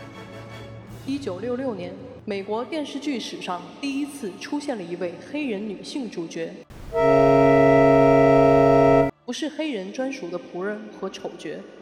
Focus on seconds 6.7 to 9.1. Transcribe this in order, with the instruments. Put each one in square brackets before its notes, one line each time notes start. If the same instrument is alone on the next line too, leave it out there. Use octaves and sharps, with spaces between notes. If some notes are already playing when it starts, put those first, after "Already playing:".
[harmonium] C#3 A#4 E5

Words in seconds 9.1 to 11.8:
不是黑人专属的仆人和丑角，